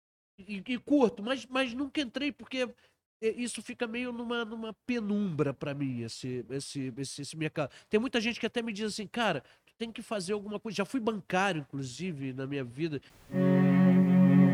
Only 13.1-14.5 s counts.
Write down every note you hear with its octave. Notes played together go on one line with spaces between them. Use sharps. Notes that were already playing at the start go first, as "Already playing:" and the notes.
C#3 F#3
C#3 F#3